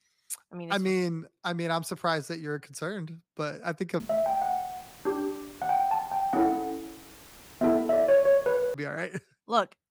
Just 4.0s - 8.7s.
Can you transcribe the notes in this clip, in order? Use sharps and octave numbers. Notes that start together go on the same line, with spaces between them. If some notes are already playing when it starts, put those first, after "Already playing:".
Already playing: A3
E5
G5
F#5
D4 G4
F#5
G5
A5
G5
C#4 E4 A4 F#5
B3 E4 A4 E5
E5
D5
C#5
C#5
B4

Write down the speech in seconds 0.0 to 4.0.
I mean, I mean, I mean, I'm surprised that you're concerned, but I think he'll